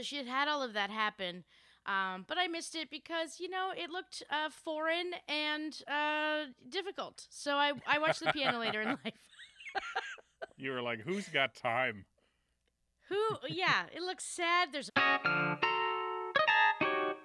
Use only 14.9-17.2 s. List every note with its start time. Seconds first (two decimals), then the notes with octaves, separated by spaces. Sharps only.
14.97 C#4 F#4 G#4 C#5 D#5
15.25 D3 F3 F6
15.63 F#4 A4 A#5 C6
16.36 C#5 D#5
16.48 G#4 A5 A#5
16.81 D#4 F#4 G4 C#5